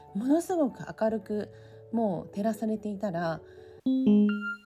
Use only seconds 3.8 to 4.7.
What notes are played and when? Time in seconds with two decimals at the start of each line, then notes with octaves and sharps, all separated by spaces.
3.86 C4
4.07 G#3
4.29 F6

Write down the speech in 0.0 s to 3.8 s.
ものすごく明るくもう照らされていたら